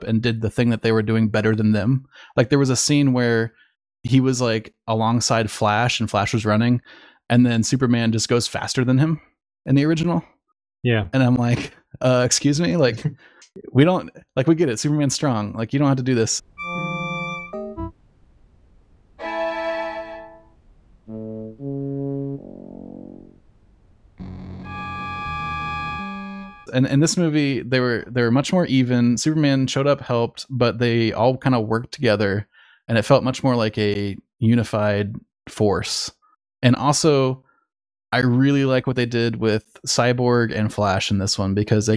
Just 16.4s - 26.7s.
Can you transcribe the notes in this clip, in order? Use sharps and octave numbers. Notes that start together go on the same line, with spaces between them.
F3 D6
D#3 F#3
A3 G4 D#5
A#1 F#2 E4
A3 E4 E5 G#5 A5
A2
C#3
F#1
F1 F#2
G#5 D6
E1 D#2
G3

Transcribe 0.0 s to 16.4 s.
and did the thing that they were doing better than them. Like there was a scene where he was like alongside Flash and Flash was running, and then Superman just goes faster than him in the original. Yeah. And I'm like, uh, excuse me, like we don't like we get it. Superman's strong. Like you don't have to do this.